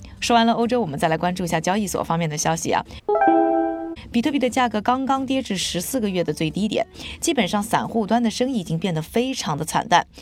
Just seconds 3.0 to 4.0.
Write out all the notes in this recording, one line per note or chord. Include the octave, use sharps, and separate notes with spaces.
G#4
E5
G5
E4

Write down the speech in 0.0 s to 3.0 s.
说完了欧洲，我们再来关注一下交易所方面的消息啊。